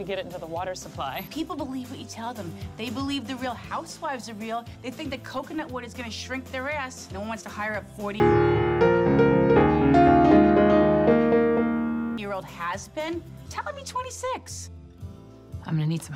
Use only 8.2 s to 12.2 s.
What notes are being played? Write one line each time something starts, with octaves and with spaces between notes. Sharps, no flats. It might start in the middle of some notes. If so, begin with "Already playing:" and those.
Already playing: D#2 A#2 G#4
A#2
A#2
F3 A#4
C#2
A#4
F3
A#4
D#2 G#4
C#3
F4
D#2
D#4
G#3 F4
G#3
D#4
D#3
A#3
A#3
A#3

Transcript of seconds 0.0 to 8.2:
get it into the water supply? People believe what you tell them. They believe the real housewives are real. They think that coconut wood is gonna shrink their ass. No one wants to hire a 40